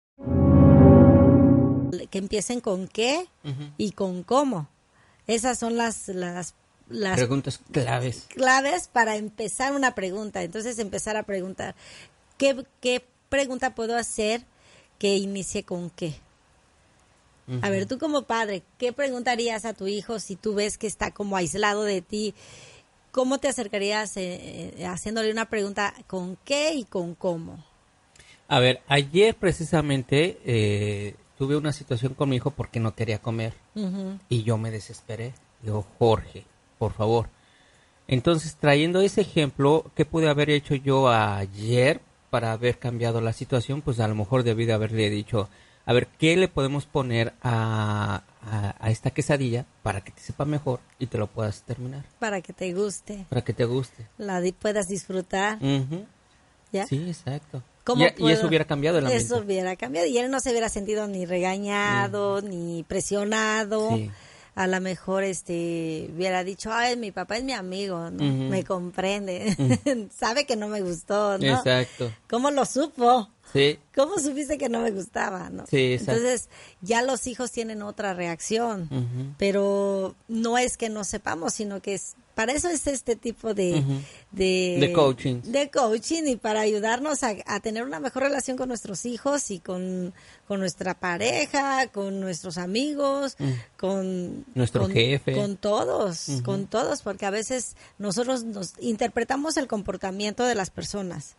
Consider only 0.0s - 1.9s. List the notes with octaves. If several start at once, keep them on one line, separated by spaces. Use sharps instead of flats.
G1 E2 G2 C3 G3 C#4